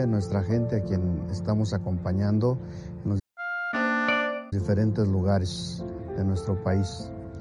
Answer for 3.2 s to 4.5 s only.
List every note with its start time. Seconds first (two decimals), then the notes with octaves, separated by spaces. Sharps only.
3.38 F5
3.73 A#3 C#4 D4 C5
4.08 D5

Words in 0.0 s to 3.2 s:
en nuestra gente a quien estamos acompañando en los